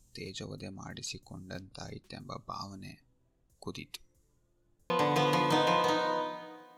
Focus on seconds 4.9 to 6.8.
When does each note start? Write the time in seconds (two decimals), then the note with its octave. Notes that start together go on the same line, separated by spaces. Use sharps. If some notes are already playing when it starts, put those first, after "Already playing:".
Already playing: F3 B3
4.99 D3
5.16 F3 B3
5.33 F3
5.50 B3 D#4
5.67 F3
5.84 B3 D#4